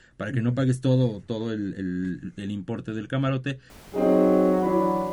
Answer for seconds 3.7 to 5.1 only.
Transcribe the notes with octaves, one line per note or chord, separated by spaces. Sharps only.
F#3 C4 D#4 G#4
E3 F#3 D4 B5